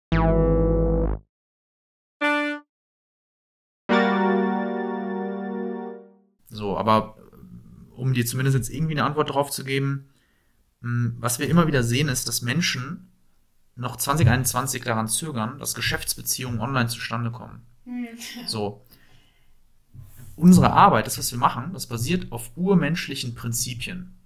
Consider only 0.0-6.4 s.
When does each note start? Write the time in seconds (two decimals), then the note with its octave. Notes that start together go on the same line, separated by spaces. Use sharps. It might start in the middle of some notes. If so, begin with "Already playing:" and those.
0.12 G#1 E3
2.22 D4
3.89 G3 A#3 F#4 A#4 A6